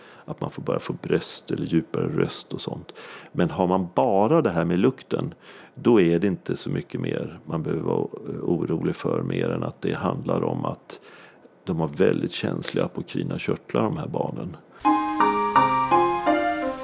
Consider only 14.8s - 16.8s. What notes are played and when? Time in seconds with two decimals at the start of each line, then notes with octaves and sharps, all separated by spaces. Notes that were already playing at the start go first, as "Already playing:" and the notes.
14.85 D#4 G#5 C6
15.20 G#3 A#5 D6
15.55 C3 A#5 D6
15.91 F3 G#5 C6
16.26 D#4 D5 F5
16.62 C4